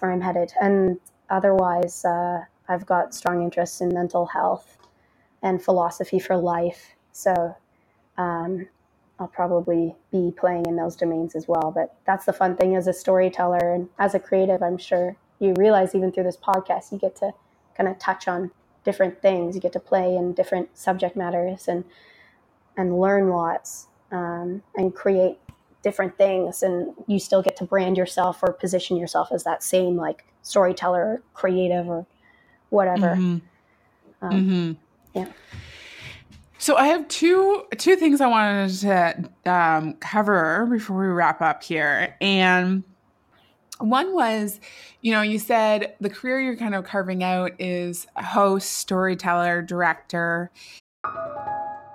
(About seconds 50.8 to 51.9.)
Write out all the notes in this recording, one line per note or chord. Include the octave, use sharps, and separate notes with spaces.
D#6
E5
D5
G#5
G#5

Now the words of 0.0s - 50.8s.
where i'm headed and otherwise uh, i've got strong interests in mental health and philosophy for life. So um, I'll probably be playing in those domains as well. But that's the fun thing as a storyteller and as a creative, I'm sure you realize even through this podcast, you get to kind of touch on different things. You get to play in different subject matters and and learn lots um, and create different things. And you still get to brand yourself or position yourself as that same like storyteller, or creative, or whatever. Mm-hmm. Um, mm-hmm. Yeah. So I have two two things I wanted to um, cover before we wrap up here, and one was, you know, you said the career you're kind of carving out is host, storyteller, director,